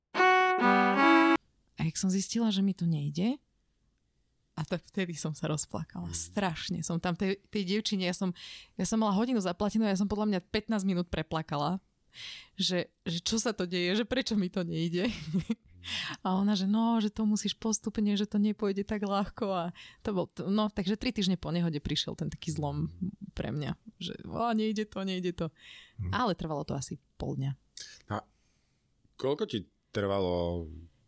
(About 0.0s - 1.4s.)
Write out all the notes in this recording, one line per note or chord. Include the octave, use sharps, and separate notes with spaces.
F#4
G3 B3
C#4 E4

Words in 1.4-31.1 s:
A jak som zistila, že mi to nejde, a tak vtedy som sa rozplakala. Strašne som tam tej, tej dievčine, ja som, ja som mala hodinu zaplatenú ja som podľa mňa 15 minút preplakala. Že, že čo sa to deje, že prečo mi to nejde. A ona, že no, že to musíš postupne, že to nepôjde tak ľahko a to bol, no takže tri týždne po nehode prišiel ten taký zlom pre mňa, že o, nejde to, nejde to. Ale trvalo to asi pol dňa. A koľko ti trvalo,